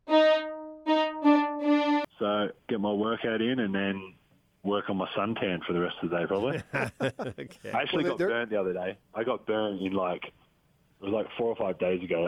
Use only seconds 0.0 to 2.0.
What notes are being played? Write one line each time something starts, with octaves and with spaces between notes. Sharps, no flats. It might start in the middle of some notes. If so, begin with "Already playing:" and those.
D#4
D#4
D4
D4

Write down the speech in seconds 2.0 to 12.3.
So get my workout in and then work on my suntan for the rest of the day, probably. okay. I actually Well, got they're- burnt the other day. I got burnt in like it was like four or five days ago.